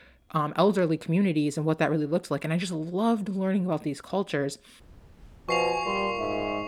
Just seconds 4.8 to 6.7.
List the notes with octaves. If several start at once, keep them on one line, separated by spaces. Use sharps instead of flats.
B2 F3 G#5 C#6 C7 F7
A#2 G3 C6
G#2 E5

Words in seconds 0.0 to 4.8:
um, elderly communities and what that really looked like. And I just loved learning about these cultures